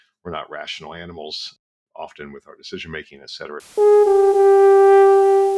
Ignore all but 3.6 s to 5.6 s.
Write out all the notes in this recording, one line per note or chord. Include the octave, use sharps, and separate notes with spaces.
G#4
G4
G4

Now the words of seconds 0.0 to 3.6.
we're not rational animals often with our decision making, et cetera,